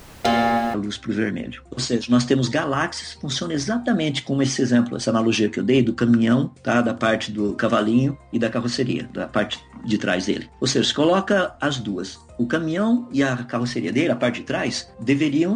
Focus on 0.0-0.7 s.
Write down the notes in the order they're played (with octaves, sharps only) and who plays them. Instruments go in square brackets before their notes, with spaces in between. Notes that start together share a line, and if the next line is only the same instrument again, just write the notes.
[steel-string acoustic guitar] A#2 [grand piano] F5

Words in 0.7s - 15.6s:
luz para o vermelho. Ou seja, nós temos galáxias que funcionam exatamente como esse exemplo, essa analogia que eu dei do caminhão, tá? Da parte do cavalinho e da carroceria, da parte de trás dele. Ou seja, se coloca as duas. O caminhão e a carroceria dele, a parte de trás, deveriam